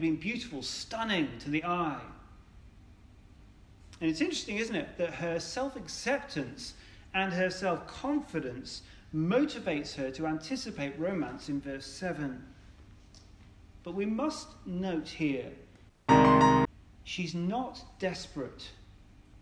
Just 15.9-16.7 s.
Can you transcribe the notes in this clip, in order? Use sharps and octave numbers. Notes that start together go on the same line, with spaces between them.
C2 C3 D#3 G#3 A#5
C6
A#5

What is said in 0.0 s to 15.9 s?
have been beautiful, stunning to the eye. And it's interesting, isn't it, that her self acceptance and her self confidence motivates her to anticipate romance in verse 7. But we must note here,